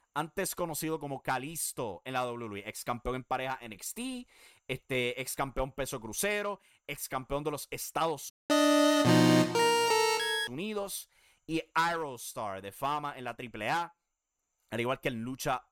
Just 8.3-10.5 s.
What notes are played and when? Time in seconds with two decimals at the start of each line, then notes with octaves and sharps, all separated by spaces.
8.50 D4 D#5
9.05 B2 F3 D#4
9.55 A#4 A#5
9.89 A4 A#5
10.20 G#6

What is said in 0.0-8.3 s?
antes conocido como Calisto en la WWE, ex campeón en pareja NXT, este, ex campeón peso crucero, ex campeón de los Estados